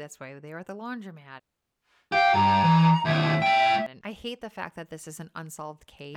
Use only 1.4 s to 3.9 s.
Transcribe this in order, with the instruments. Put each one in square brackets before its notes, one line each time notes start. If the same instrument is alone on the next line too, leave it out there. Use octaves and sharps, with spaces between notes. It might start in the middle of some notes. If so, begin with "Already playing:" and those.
[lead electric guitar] G4 [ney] F5
[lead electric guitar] G2 [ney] A#5
[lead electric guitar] E3
[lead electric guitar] D#2 A2 [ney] E5
[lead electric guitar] A3 G5